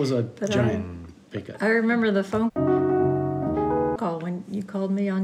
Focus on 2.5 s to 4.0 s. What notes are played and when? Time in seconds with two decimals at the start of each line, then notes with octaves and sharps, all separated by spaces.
2.56 F#2 C#3 D#4
2.67 F#4
2.78 F#4
2.89 F#4
2.99 F#2 C#3
3.42 D#2 D#3 D#4
3.57 G#4
3.70 B4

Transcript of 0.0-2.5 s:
was a But I- giant pay cut. I remember the phone